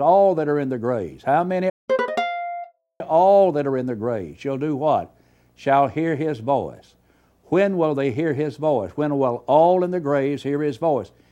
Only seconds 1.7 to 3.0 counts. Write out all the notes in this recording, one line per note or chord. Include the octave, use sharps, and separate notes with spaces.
C5
B4
D#5
F5